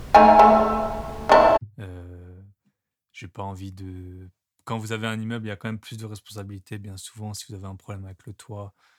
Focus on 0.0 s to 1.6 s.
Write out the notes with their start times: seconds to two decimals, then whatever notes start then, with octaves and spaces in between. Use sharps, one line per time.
0.15 A3 D#4 G#5
0.39 A3
1.29 D#3 D4 E4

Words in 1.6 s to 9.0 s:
Euh, j'ai pas envie de. Quand vous avez un immeuble, il y a quand même plus de responsabilités. Bien souvent, si vous avez un problème avec le toit,